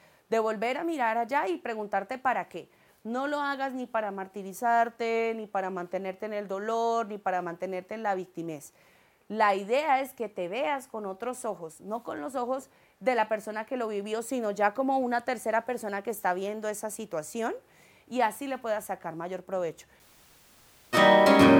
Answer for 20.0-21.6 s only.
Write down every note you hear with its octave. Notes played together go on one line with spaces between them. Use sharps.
G3 A#3 D#4 E4 F#4 D#5
G#3 C#4 C6
F#2 A#2 G5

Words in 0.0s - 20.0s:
de volver a mirar allá y preguntarte para qué. No lo hagas ni para martirizarte, ni para mantenerte en el dolor, ni para mantenerte en la victimez. La idea es que te veas con otros ojos, no con los ojos de la persona que lo vivió, sino ya como una tercera persona que está viendo esa situación y así le puedas sacar mayor provecho.